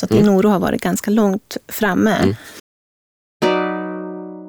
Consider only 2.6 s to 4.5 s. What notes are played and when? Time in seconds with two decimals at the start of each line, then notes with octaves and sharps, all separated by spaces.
3.42 F#3 D#4 B4 D5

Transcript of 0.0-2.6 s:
Så att mm. din oro har varit ganska långt framme. Mm.